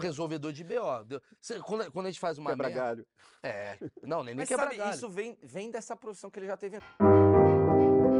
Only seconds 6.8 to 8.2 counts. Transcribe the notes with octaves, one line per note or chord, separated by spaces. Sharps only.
G2 G3 D#4 G4
F2 D#3 A#3 D#4 G4
C3 G3 D#4 G4
C3 G3 C4